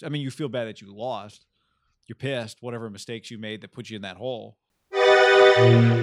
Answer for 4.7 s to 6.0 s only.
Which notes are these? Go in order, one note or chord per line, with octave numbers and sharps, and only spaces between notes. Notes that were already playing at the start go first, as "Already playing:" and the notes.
G4 B4 D#5 F#5 A6
A#2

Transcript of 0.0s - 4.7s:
I mean, you feel bad that you lost. You're pissed, whatever mistakes you made that put you in that hole.